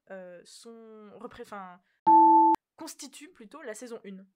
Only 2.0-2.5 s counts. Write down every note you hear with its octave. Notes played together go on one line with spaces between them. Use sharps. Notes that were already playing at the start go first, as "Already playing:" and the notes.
E4 A5